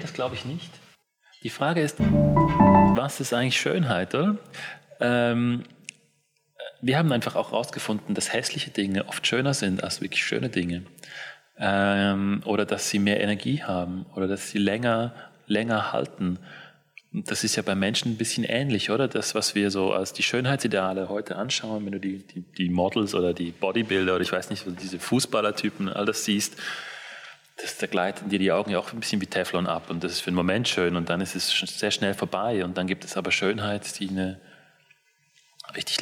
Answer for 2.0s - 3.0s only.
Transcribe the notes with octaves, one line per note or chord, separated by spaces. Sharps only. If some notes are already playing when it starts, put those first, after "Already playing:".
Already playing: D2 G2
D3
E3 B5
G2 A5
B5
A5